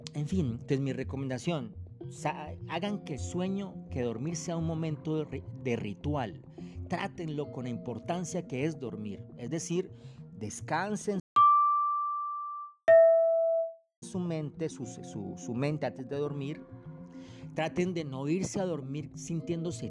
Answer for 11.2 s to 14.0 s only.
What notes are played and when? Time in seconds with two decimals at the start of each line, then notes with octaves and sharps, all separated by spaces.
11.36 D6
12.88 E5